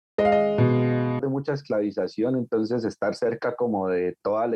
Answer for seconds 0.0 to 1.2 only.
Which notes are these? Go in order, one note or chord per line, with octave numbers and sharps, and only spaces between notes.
G#3 D#5
F5
D#5
B2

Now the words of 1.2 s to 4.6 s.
de mucha esclavización, entonces estar cerca como de toda la